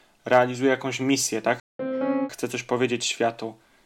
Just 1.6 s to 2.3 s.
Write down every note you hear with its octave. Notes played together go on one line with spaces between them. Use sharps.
C4
C#4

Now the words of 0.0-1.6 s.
realizuje jakąś misję, tak?